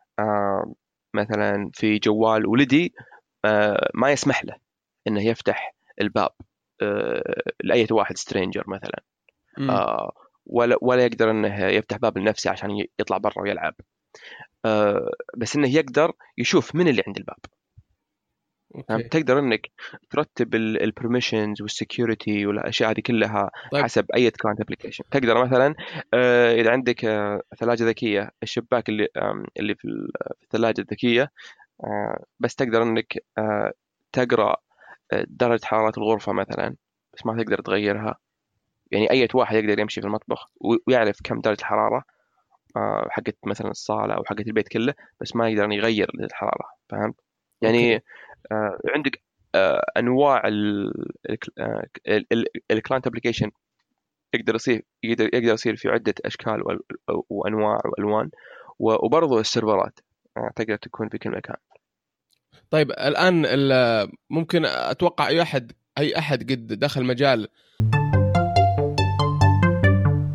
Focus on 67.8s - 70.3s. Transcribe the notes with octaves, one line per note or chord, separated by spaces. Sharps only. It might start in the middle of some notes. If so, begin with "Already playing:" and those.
Already playing: A2
D3 A5
G2 C5
F3 F5
G2 F5
D3
G2 A5
D3 C6
G2 A5
F3 C5
G2 D5
D3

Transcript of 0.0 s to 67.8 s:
آه، مثلا في جوال ولدي آه، ما يسمح له إنه يفتح الباب آه، لأي واحد stranger مثلا. آه، ولا ولا يقدر إنه يفتح باب لنفسه عشان يطلع برا ويلعب. آه، بس إنه يقدر يشوف من اللي عند الباب. okay. تقدر إنك ترتب ال permissions وال security والأشياء هذه كلها طيب. حسب أي client application تقدر مثلا آه، إذا عندك آه، ثلاجة ذكية الشباك اللي اللي في ال- في الثلاجة الذكية آه، بس تقدر إنك تقرأ درجة حرارة الغرفة مثلا بس ما تقدر تغيرها يعني أي واحد يقدر يمشي في المطبخ ويعرف كم درجة الحرارة حقت مثلا الصالة أو حقت البيت كله بس ما يقدر يغير الحرارة فهمت؟ يعني آه، عندك آه، أنواع ال client application يقدر يصير يقدر يقدر يصير في عدة أشكال وأنواع وألوان وبرضه السيرفرات آه، تقدر تكون في كل مكان. طيب الآن ال- ممكن أتوقع أي أحد أي أحد قد دخل مجال